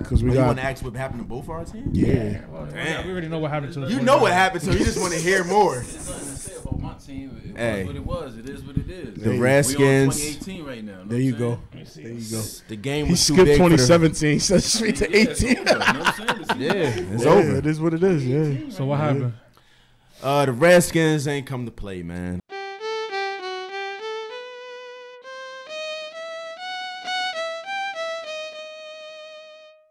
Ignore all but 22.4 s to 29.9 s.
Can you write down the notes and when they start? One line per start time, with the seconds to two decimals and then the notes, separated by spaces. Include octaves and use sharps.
22.51 G4
22.81 A4
23.11 G4
23.42 F#4
23.71 G4
24.01 A4
24.32 B4
25.24 C5
25.69 D#5
26.15 E5
26.59 F#5
27.05 F#5
27.35 E5
27.66 G5
27.96 E5
28.26 D#5
28.56 D#5